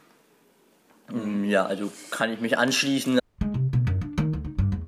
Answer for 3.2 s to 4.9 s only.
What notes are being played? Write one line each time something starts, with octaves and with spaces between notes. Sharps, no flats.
G#3
C3
B2
F#2
D4
D#3
D2
D#4
G2
E2